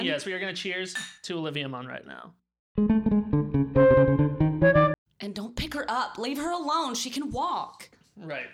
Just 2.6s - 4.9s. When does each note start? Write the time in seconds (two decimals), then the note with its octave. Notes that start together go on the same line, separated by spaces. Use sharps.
2.78 G#3
2.89 A3
3.06 A3
3.11 G#3
3.33 D3
3.54 C#3
3.76 C#3 C5
3.90 C3
3.97 C#3
4.08 C#3
4.19 D3
4.40 D#3
4.62 E3 C#5
4.74 D#3 D5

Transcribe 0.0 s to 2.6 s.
Yes, we are going to cheers to Olivia Munn right now.